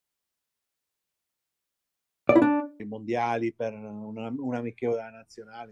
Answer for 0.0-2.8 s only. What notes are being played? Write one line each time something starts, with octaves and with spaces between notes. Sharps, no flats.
D5
E4
D4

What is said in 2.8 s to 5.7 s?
i mondiali, per un amichevole nazionale,